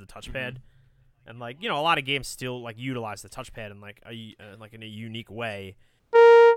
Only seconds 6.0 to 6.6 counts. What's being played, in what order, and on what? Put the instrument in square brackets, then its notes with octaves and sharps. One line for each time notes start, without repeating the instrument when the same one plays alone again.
[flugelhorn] A#4